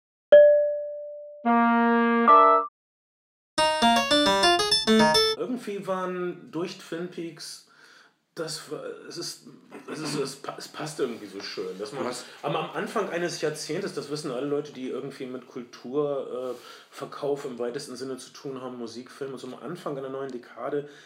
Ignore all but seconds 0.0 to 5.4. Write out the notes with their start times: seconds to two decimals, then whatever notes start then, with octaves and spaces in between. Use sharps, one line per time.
0.32 D5
1.46 A#3
2.28 D4 A#4 E5 D6
3.58 D#4
3.82 A#3
3.96 C#5
4.11 D4
4.26 G3
4.43 F4
4.59 G#4
4.72 A5
4.87 A3
5.00 D#3
5.15 A4